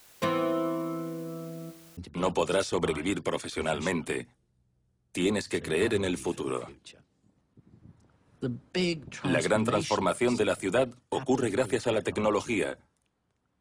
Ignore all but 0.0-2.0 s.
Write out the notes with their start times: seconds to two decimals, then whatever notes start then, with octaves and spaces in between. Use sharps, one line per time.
0.22 E3 B3 C4